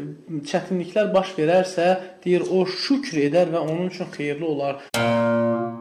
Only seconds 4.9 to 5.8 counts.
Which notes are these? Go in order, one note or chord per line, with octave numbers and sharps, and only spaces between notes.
A#2